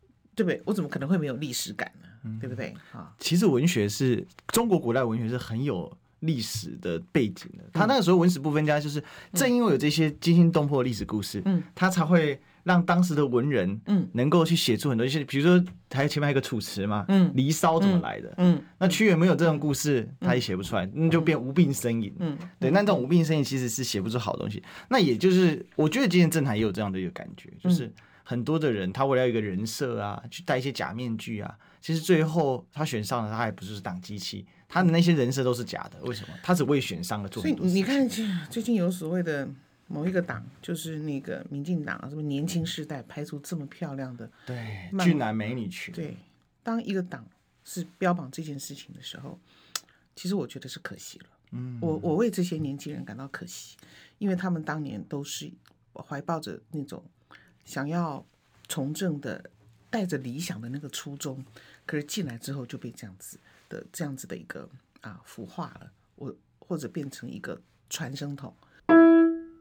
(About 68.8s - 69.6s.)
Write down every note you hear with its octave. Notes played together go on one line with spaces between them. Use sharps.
E4